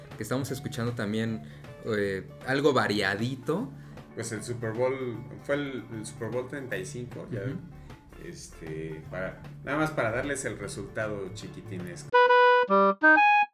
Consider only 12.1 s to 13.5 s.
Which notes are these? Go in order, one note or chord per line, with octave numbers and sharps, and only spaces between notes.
B4
B4
G3
D#4
G#5